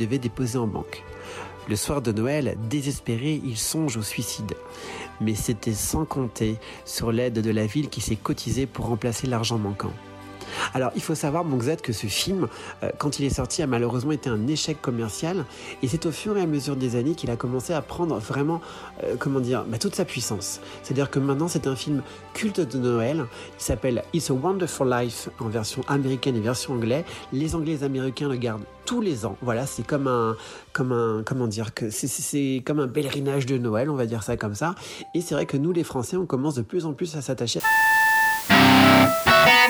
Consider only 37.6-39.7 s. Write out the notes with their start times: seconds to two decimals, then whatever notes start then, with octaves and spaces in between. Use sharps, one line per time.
37.65 A5
38.50 G2 C3
38.81 E5
39.27 D#2 F#4 E5
39.46 B3 A#5